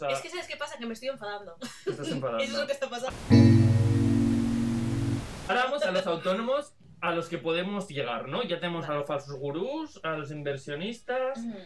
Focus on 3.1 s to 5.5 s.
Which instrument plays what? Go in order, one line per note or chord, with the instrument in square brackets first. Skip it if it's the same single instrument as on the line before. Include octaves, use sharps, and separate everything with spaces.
[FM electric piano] G#2 B2 A#3 C#4 E4